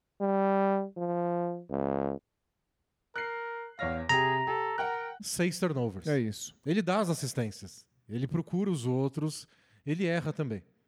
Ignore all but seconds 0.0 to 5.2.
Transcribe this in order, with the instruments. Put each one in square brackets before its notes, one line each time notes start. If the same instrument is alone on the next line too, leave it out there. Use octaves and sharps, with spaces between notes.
[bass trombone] G3
F3
C#2
[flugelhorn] A#4 [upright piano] F#6 C7
[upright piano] E2 C#5 A#6 [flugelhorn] F5
[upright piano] C3 G4 [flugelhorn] G#4 [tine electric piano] A#5
[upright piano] G4 [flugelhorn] A4
[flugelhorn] A#4 [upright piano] F#5 G5 F#6